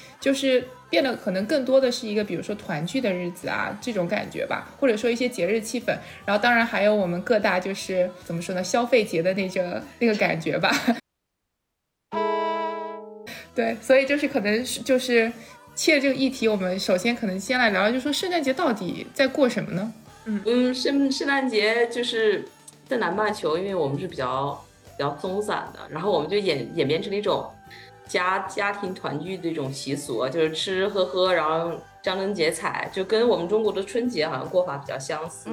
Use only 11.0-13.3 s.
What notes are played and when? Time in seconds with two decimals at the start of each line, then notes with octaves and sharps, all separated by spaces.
12.13 G#3 E4 A4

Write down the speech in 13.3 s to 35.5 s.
对，所以就是可能是就是切这个议题，我们首先可能先来聊聊，就说圣诞节到底在过什么呢？嗯嗯，圣圣诞节就是。在南半球，因为我们是比较比较松散的，然后我们就演演变成了一种家家庭团聚的一种习俗，就是吃吃喝喝，然后张灯结彩，就跟我们中国的春节好像过法比较相似。